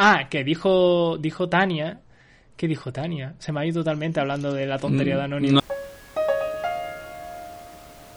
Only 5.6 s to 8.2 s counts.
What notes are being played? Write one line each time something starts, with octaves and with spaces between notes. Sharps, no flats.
C#5
D#5
C#5
D#5
F5